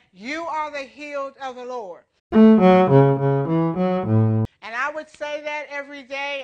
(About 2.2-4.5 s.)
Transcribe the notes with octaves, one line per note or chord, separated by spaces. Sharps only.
A3
F#3
C#3
C#3
E3
F#3
A2